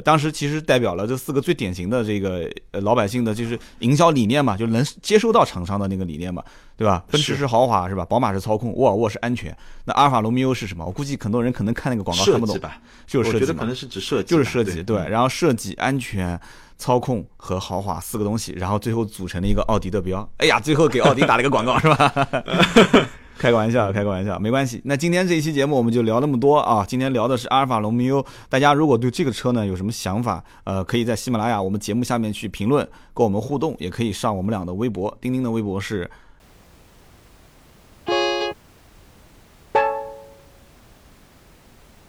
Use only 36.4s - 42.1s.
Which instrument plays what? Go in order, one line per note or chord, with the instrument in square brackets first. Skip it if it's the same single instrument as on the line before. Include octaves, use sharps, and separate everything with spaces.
[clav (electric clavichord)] F4 C#5 [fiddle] G#4
[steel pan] A4 C#5 G#5 A5